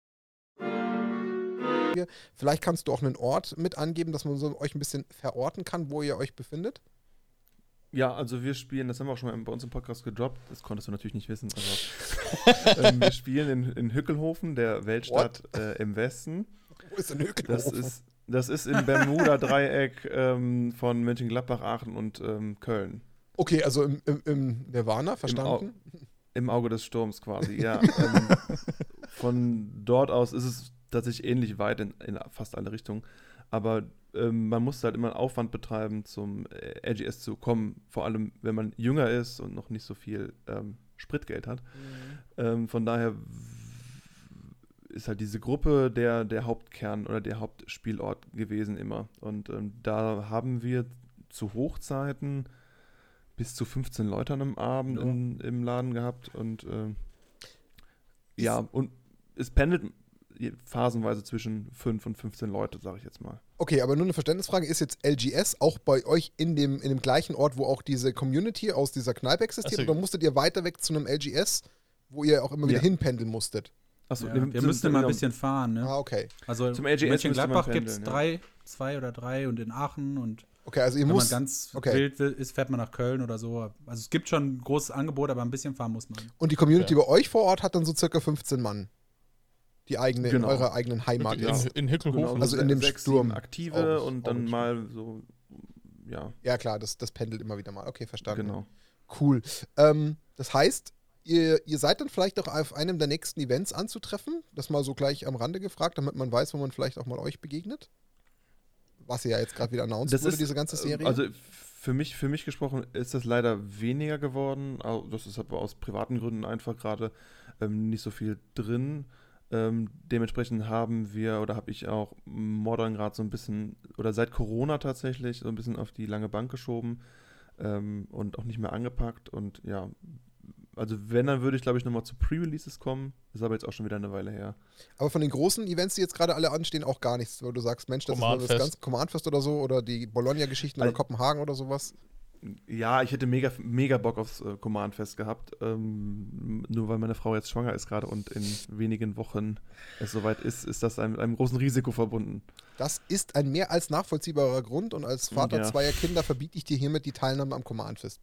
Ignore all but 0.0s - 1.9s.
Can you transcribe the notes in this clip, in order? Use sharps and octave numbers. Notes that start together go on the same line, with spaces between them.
D3 G3 A#3 F4
F#4
D#3 G#3 B3 D#4 F4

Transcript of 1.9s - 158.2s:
wir? Vielleicht kannst du auch einen Ort mit angeben, dass man so euch ein bisschen verorten kann, wo ihr euch befindet. Ja, also wir spielen, das haben wir auch schon mal bei uns im Podcast gedroppt, das konntest du natürlich nicht wissen, aber ähm, wir spielen in, in Hückelhofen, der Weltstadt äh, im Westen. Wo ist denn Das Hökelhofen? ist, das ist im Bermuda-Dreieck ähm, von Mönchengladbach, Aachen und ähm, Köln. Okay, also im, im, im Nirvana, verstanden? Im Auge des Sturms quasi, ja. ähm, von dort aus ist es tatsächlich ähnlich weit in, in fast alle Richtungen. Aber ähm, man muss halt immer einen Aufwand betreiben, zum äh, LGS zu kommen, vor allem wenn man jünger ist und noch nicht so viel ähm, Spritgeld hat. Ähm, von daher ist halt diese Gruppe der, der Hauptkern oder der Hauptspielort gewesen immer. Und ähm, da haben wir zu Hochzeiten bis zu 15 Leute an einem Abend Ja. in, im Laden gehabt und ähm, ja, und es pendelt phasenweise zwischen 5 und 15 Leute, sage ich jetzt mal. Okay, aber nur eine Verständnisfrage. Ist jetzt LGS auch bei euch in dem, in dem gleichen Ort, wo auch diese Community aus dieser Kneipe existiert? Ach so. Oder musstet ihr weiter weg zu einem LGS, wo ihr auch immer wieder Ja. hinpendeln musstet? Achso, Ja, wir müssten immer ein bisschen fahren, ne? Ah, okay. Also Zum LGS in man Mönchengladbach gibt es ja. drei, zwei oder drei und in Aachen und Okay, also ihr wenn man müsst. ganz okay. wild will- ist, fährt man nach Köln oder so. Also es gibt schon ein großes Angebot, aber ein bisschen fahren muss man. Und die Community Ja. bei euch vor Ort hat dann so circa 15 Mann. Die eigene, Genau. in eurer eigenen Heimat. in, jetzt. in Hickelhofen. Also in dem sechs, Sturm. Aktive Auch- und dann mal so, ja, Ja, klar, das, das pendelt immer wieder mal. Okay, verstanden. genau. Cool. Ähm, das heißt, ihr, ihr seid dann vielleicht auch auf einem der nächsten Events anzutreffen? Das mal so gleich am Rande gefragt, damit man weiß, wo man vielleicht auch mal euch begegnet? Was ihr ja jetzt gerade wieder announced Das wurde, ist, diese ganze äh, Serie. Also für mich, für mich gesprochen ist das leider weniger geworden. Das ist aber aus privaten Gründen einfach gerade ähm, nicht so viel drin. Ähm, dementsprechend haben wir oder habe ich auch Modern gerade so ein bisschen oder seit Corona tatsächlich so ein bisschen auf die lange Bank geschoben ähm, und auch nicht mehr angepackt. Und ja, also wenn, dann würde ich glaube ich nochmal zu Pre-Releases kommen. Ist aber jetzt auch schon wieder eine Weile her. Aber von den großen Events, die jetzt gerade alle anstehen, auch gar nichts, weil du sagst, Mensch, das ist Command mal das Fest. ganze Command-Fest oder so oder die Bologna-Geschichten oder Also- Kopenhagen oder sowas. Ja, ich hätte mega, mega Bock aufs äh, Command-Fest gehabt. Ähm, nur weil meine Frau jetzt schwanger ist gerade und in wenigen Wochen es soweit ist, ist das einem, einem großen Risiko verbunden. Das ist ein mehr als nachvollziehbarer Grund und als Vater Ja. zweier Kinder verbiete ich dir hiermit die Teilnahme am Command-Fest.